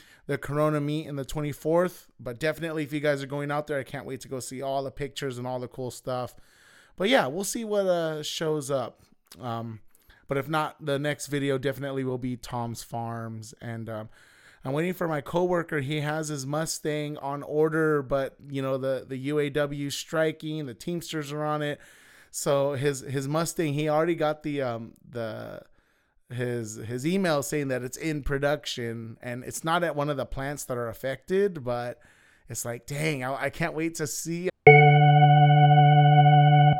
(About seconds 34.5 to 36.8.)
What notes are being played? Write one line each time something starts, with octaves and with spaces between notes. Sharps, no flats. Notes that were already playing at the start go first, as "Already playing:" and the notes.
D3 F#5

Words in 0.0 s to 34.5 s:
the Corona meet in the 24th. But definitely, if you guys are going out there, I can't wait to go see all the pictures and all the cool stuff. But yeah, we'll see what uh, shows up. Um, but if not, the next video definitely will be Tom's Farms. And um, I'm waiting for my coworker. He has his Mustang on order, but you know the the UAW striking, the Teamsters are on it. So his his Mustang, he already got the um the his his email saying that it's in production and it's not at one of the plants that are affected, but it's like, dang, I, I can't wait to see.